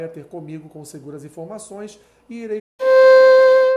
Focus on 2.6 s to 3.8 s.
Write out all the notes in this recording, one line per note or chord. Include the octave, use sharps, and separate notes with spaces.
C5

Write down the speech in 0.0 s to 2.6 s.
a ter comigo com seguras informações, e irei